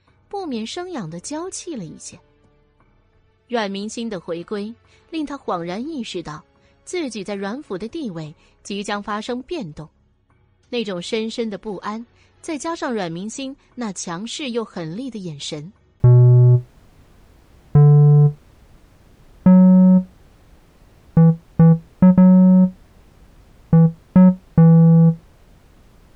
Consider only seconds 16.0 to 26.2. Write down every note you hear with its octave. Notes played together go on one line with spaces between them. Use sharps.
B2
D3
F#3
E3
E3
F#3
F#3
E3
F#3
E3